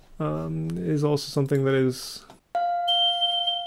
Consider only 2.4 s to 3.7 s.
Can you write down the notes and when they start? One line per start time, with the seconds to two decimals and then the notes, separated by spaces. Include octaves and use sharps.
2.55 F5
2.88 G7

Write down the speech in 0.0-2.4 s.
um, is also something that is